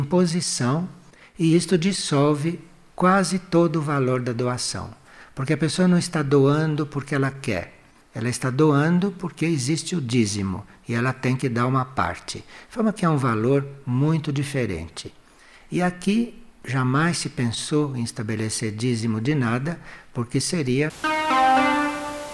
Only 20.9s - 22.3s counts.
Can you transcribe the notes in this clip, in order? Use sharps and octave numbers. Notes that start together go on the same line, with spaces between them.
D#4
C4
D4